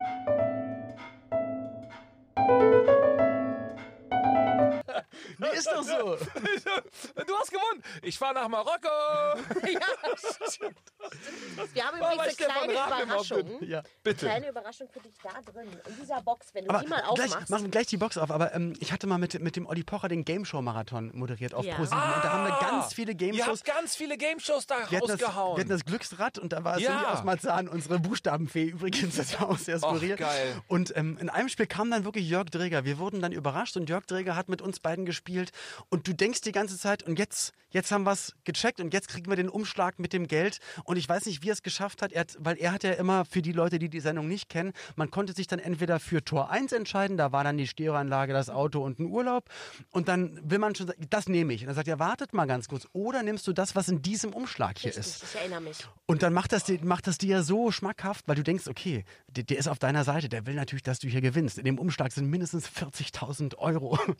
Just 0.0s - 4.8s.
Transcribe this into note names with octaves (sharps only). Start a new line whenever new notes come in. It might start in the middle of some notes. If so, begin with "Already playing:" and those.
Already playing: F#5
D5
E5
E5
G5
B4
A4
B4
C#5
D5
E5
F#5
G5
E5
F#5
D5